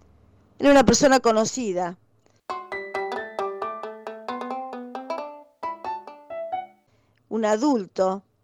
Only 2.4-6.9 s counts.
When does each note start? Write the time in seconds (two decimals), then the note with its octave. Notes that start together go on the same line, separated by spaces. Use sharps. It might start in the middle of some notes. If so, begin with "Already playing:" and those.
2.50 F#4 C6
2.72 G3 B6
2.94 G3 B6
3.12 B3
3.16 A3 A6
3.39 G3 D6
3.62 A3 D6
3.83 A3
4.07 A3
4.28 B3 C6
4.41 B3
4.50 C4
4.73 B3
4.95 C4
5.10 E4
5.18 D4
5.63 E4 B5
5.84 F#4 A5
6.07 D4
6.30 E5
6.52 F#5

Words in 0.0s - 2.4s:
Era una persona conocida,